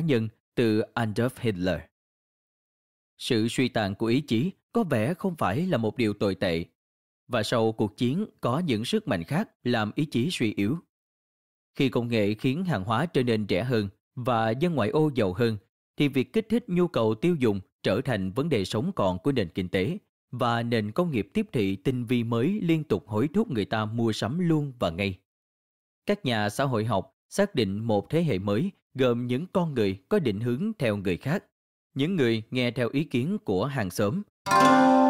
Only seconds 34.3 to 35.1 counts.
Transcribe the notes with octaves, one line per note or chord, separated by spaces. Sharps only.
G3 C4 D4 F4 G4